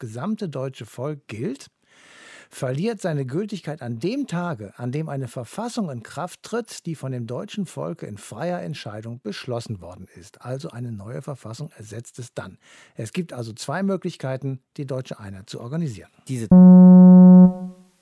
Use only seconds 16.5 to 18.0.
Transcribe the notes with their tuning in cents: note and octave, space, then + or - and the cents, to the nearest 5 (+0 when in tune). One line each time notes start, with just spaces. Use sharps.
F#3 -25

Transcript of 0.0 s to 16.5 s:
gesamte deutsche Volk gilt, verliert seine Gültigkeit an dem Tage, an dem eine Verfassung in Kraft tritt, die von dem deutschen Volke in freier Entscheidung beschlossen worden ist. Also eine neue Verfassung ersetzt es dann. Es gibt also zwei Möglichkeiten, die deutsche Einheit zu organisieren. Diese